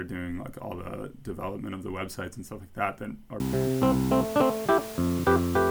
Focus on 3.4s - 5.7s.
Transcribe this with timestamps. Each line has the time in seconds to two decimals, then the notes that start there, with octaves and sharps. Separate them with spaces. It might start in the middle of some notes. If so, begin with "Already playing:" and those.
Already playing: C2
3.53 C3
3.82 C2 C4
4.11 A3 C4
4.36 D4
4.40 A3 C4
4.69 A3 E4 G4
4.98 F2
5.27 F2 G4 B4
5.55 A3 G4 B4